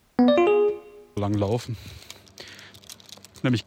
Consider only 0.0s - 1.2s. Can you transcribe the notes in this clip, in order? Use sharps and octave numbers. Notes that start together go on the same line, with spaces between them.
B3
D5
F4
G#4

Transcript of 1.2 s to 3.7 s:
lang laufen. Nämlich